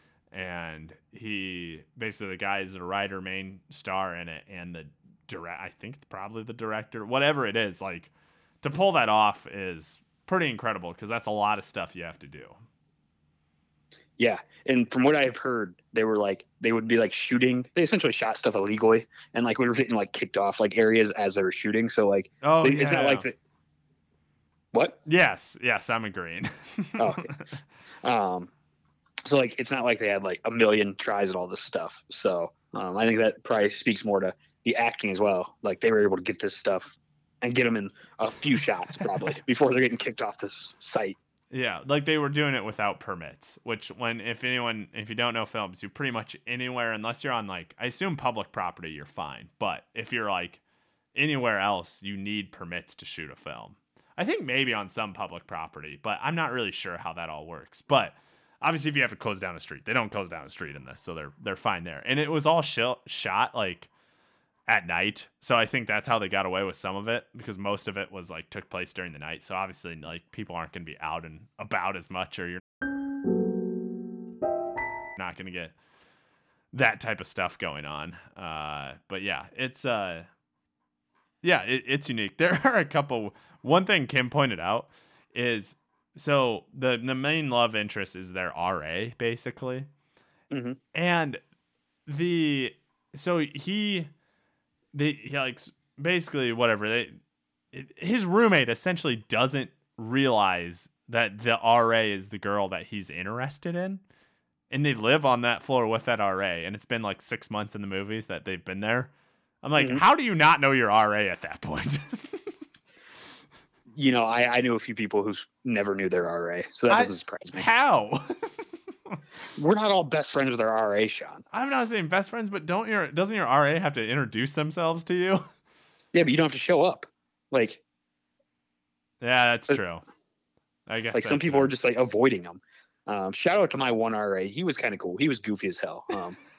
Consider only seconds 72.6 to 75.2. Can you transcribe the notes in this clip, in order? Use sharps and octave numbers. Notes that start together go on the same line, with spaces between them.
C#4 G6
F#3 G3 A#3 B3 A4
F4 D#5 E5 G5
A5 A#5 B6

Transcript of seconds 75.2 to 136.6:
not going to get that type of stuff going on. Uh but yeah, it's uh yeah, it, it's unique. There are a couple one thing Kim pointed out is so the the main love interest is their RA basically. Mhm. And the so he they he like basically whatever they his roommate essentially doesn't realize that the RA is the girl that he's interested in and they live on that floor with that RA and it's been like 6 months in the movies that they've been there I'm like Mhm. how do you not know your RA at that point You know, I, I knew a few people who never knew their RA, so that I- doesn't surprise me. how We're not all best friends with our RA, Sean. I'm not saying best friends but don't your doesn't your RA have to introduce themselves to you Yeah, but you don't have to show up. Like, yeah that's Uh, true I guess like some people fair. are just like avoiding them. Um, shout out to my one RA. He was kind of cool. He was goofy as hell. Um,